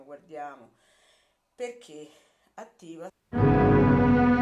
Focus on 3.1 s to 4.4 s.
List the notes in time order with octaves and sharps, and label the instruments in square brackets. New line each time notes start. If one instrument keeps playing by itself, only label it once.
[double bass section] G#1 F#2 C#3 B3